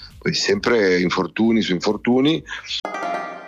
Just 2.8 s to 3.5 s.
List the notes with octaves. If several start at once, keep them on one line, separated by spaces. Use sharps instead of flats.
G#4
G4
F3 C4 D#4 F4
G4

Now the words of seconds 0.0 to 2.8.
poi sempre infortuni su infortuni.